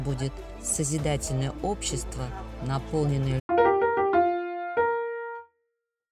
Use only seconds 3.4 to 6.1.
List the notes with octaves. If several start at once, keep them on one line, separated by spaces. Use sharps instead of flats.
F4
A#4
G4
A#4
G4
F4
A#4